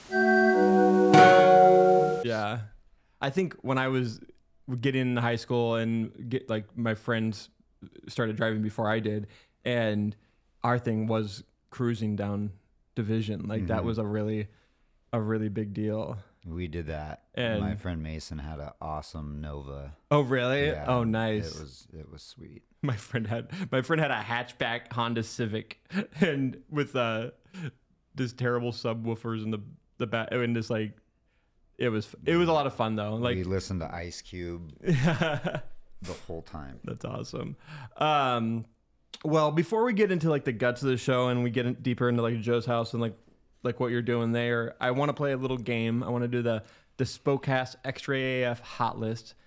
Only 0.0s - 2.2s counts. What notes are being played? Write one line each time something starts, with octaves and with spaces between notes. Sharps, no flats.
A3 F#4 E5 G6
G3 D#4 B4
D#3 F#3 A#4 F#5